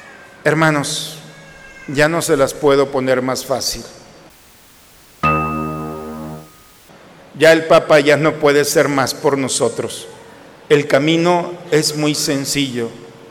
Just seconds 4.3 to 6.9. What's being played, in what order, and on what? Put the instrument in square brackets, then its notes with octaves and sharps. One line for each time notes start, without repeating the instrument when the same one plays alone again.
[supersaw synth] D#2 [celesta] D#6 E7